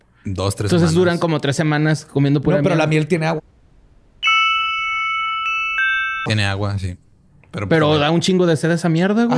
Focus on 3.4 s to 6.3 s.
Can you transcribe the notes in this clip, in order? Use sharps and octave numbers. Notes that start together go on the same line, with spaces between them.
E6 C#7 E7 F#7
E7
G6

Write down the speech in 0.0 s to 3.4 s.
dos, tres Entonces duran como tres semanas comiendo pura no, pero la miel tiene agua.